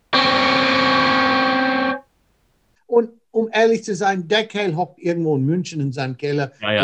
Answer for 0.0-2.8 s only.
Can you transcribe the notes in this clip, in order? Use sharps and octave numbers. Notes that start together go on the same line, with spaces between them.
C4 C#4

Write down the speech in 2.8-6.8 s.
Und um ehrlich zu sein, Deckhale hockt irgendwo in München in seinem Keller Ja, ja,